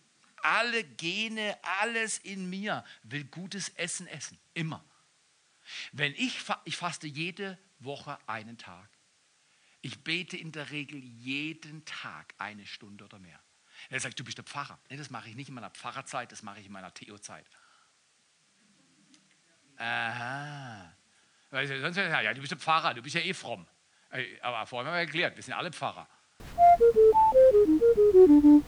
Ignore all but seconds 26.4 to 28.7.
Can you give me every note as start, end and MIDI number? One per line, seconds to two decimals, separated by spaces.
26.59 26.74 77
26.80 26.89 70
26.96 27.10 69
27.14 27.33 81
27.34 27.50 72
27.52 27.66 68
27.67 27.77 63
27.81 27.92 70
27.97 28.10 68
28.13 28.27 66
28.28 28.41 62
28.43 28.56 62